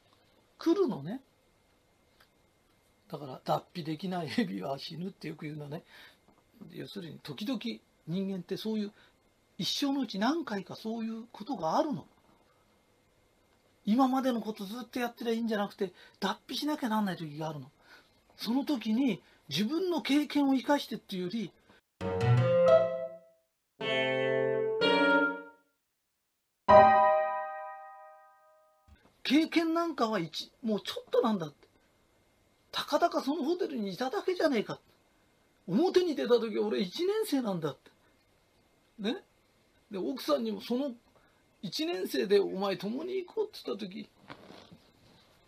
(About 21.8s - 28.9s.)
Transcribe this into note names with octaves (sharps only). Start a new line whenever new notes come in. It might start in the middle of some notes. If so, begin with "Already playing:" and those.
F#2
B2
F3
E5
C3 A3
F#2 D4 A#4
D#5 G5 B5 C6